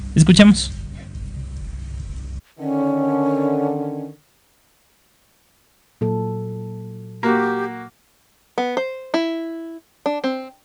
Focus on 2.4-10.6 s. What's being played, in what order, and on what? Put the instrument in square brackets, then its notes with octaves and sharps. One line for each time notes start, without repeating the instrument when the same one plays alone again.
[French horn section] D3 D#3 [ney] C#4
[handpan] A#2 F#3 A4
[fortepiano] A#3 F#4 [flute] G4
[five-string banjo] B3
C5
E4
D4
C4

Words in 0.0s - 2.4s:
Escuchemos.